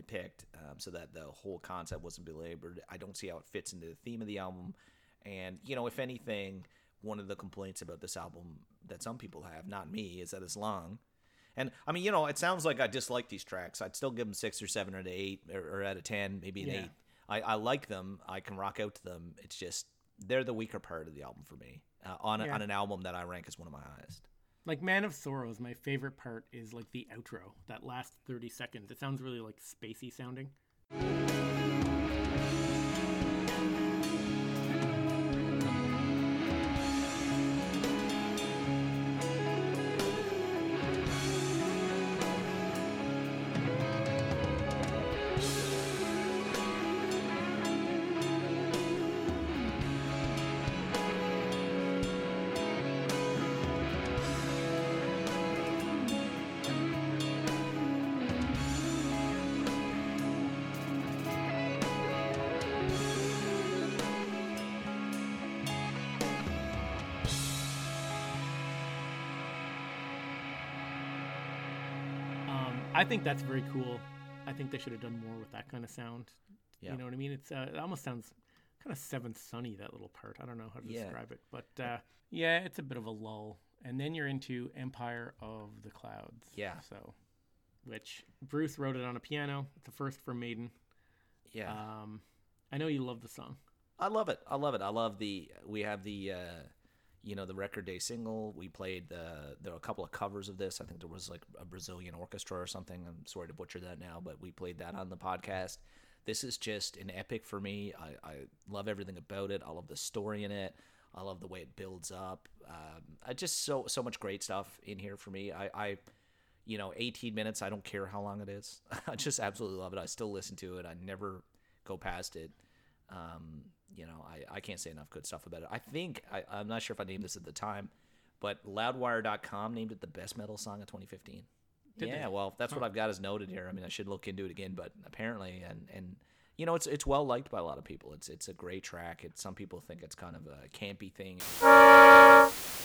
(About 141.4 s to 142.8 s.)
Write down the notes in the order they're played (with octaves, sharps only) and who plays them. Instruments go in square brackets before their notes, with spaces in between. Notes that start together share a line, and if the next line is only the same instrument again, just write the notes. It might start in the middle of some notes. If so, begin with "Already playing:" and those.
[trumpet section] C#4 A#4 D5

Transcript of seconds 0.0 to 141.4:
picked, um, so that the whole concept wasn't belabored. I don't see how it fits into the theme of the album, and you know, if anything. One of the complaints about this album that some people have, not me, is that it's long. And I mean, you know, it sounds like I dislike these tracks. I'd still give them six or seven or an eight or, or out of ten, maybe an Yeah. eight. I, I like them. I can rock out to them. It's just they're the weaker part of the album for me uh, on a, Yeah. on an album that I rank as one of my highest. Like Man of Sorrows, my favorite part is like the outro, that last 30 seconds. It sounds really like spacey sounding. I think that's very cool. I think they should have done more with that kind of sound. Yeah. You know what I mean? It's uh, it almost sounds kind of Seventh Sunny that little part. I don't know how to Yeah. describe it, but uh, yeah, it's a bit of a lull. And then you're into Empire of the Clouds. Yeah. So, which Bruce wrote it on a piano. It's a first for Maiden. Yeah, Um, I know you love the song. I love it. I love it. I love the we have the uh, you know the record day single. We played the there were a couple of covers of this. I think there was like a Brazilian orchestra or something. I'm sorry to butcher that now, but we played that on the podcast. This is just an epic for me. I, I love everything about it. I love the story in it. I love the way it builds up. Um, I just so so much great stuff in here for me. I, I you know 18 minutes. I don't care how long it is. I just absolutely love it. I still listen to it. I never go past it. Um, you know, I, I can't say enough good stuff about it. I think I, I'm not sure if I named this at the time, but Loudwire.com named it the best metal song of 2015. Did yeah, they? well, that's what I've got as noted here. I mean, I should look into it again, but apparently, and and you know, it's it's well liked by a lot of people. It's it's a great track. It's some people think it's kind of a campy thing.